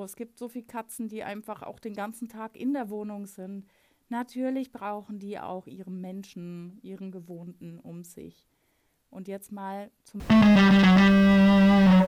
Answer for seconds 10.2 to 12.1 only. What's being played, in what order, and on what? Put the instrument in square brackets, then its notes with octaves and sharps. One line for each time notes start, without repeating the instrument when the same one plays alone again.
[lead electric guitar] A3
G#3
G3
G3
F#3
G3
F#3